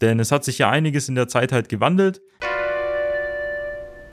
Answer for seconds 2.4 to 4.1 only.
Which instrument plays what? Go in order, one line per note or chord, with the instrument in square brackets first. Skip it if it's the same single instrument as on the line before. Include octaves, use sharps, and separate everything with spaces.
[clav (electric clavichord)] F4 F#4 B4 [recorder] D5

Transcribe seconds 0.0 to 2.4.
Denn es hat sich ja einiges in der Zeit halt gewandelt.